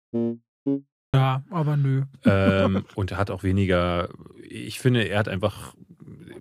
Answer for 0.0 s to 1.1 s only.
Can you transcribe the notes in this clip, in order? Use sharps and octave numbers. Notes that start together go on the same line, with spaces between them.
A#2
C#3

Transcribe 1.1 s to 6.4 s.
Ja, aber nö. ähm, und er hat auch weniger, ich finde, er hat einfach,